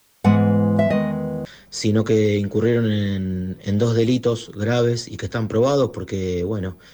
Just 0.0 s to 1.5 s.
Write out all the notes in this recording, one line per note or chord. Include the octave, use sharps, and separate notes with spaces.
G#2 E3 G#3 B3 F#5
E5
E2 D#3 G#3 B3 D#5